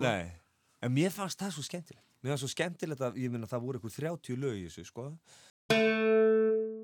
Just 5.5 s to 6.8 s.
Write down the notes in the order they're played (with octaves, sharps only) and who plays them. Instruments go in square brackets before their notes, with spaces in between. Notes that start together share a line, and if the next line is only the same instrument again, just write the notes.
[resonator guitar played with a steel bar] A3